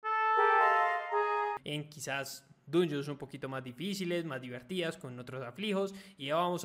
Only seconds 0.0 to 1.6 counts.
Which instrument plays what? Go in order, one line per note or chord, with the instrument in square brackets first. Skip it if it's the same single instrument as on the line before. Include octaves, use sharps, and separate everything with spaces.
[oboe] A4
[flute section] G4 G#4 A#4
D#5 F5 C6
[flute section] G#4 [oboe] A#5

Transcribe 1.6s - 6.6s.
en quizás dungeons un poquito más difíciles, más divertidas, con otros aflijos y ya vamos